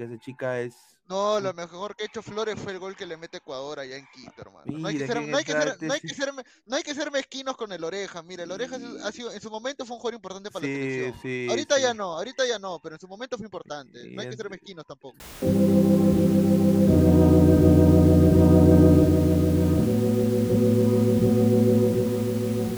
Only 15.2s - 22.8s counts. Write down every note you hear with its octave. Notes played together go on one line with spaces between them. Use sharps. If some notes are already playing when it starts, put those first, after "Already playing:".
G2 E3 G3 C4
G2 E3 G3 C4
F2 D3 F#3 B3 D#4
F2 D3 F#3 B3 D#4
F2 D3 F#3 B3 D#4
F2 D3 F#3 B3 D#4
A2 F#3 B3
A2 F#3 B3
A2 F#3 B3
A2 F#3 B3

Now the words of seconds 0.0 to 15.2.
Esa chica es. No, lo mejor que ha hecho Flores fue el gol que le mete Ecuador allá en Quito, hermano. No hay que ser, ¿quién no hay que ser, entraste? no hay que ser, me- no hay que ser mezquinos con el Oreja. Mira, el Oreja ha sido, en su momento fue un jugador importante para la Sí, selección. sí, ahorita sí. ya no, ahorita ya no, pero en su momento fue importante. No hay que ser mezquinos tampoco.